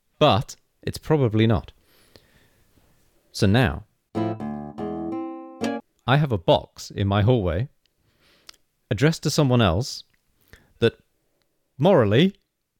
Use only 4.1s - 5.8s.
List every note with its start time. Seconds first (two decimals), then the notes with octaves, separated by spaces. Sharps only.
4.15 A2 F3 E4
4.40 D2
4.78 E2 G#3
5.12 C4
5.61 A#3 C#4 A#4 D5 G#5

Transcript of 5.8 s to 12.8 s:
I have a box in my hallway addressed to someone else that morally